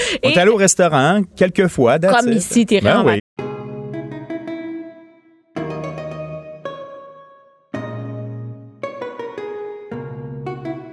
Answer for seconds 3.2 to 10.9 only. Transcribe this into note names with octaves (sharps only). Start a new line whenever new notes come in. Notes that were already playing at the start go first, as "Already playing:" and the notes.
C#2 B2 G#3 G#4
E4
D#4
E4
E4
D#2 D#3 F#3 A#3 E4
D#5
C#5
D#5
D#5
C#5
A#2 G#3 C#4 D#5
C#5
B4
A#4
G#4
C#2 B2 A#3
F#4
E4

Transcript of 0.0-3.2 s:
On est allé au restaurant quelques fois. Comme ici, tu Ben en oui.